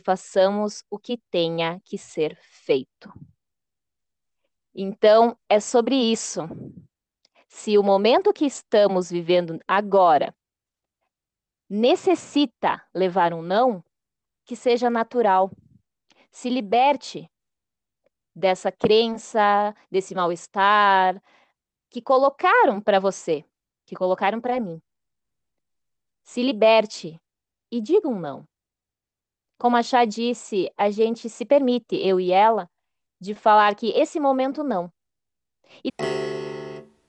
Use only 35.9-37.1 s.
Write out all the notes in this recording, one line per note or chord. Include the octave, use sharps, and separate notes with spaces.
D2 C3